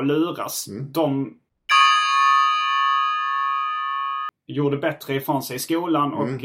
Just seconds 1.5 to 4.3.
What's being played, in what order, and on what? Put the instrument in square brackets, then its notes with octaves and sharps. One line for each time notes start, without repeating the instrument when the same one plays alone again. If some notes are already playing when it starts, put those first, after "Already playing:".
[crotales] C#6 D#6 G#6 A6 D7 F#7